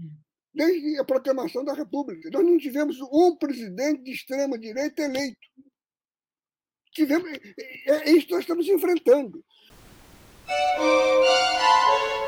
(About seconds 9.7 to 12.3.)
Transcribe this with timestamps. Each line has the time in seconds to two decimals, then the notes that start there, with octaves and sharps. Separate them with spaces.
10.48 D5 F#5 E6
10.77 D#4 C5 D6
11.23 F5 F#5 F6 F#6
11.57 A5 B5 C6 F#6
11.88 A4 C#5